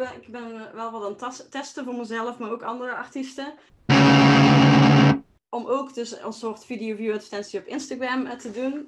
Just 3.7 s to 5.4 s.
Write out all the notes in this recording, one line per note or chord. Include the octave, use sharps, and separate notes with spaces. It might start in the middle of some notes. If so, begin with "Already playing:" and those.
D2 C#3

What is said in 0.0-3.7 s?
Ik ben wel wat aan het testen voor mezelf, maar ook andere artiesten.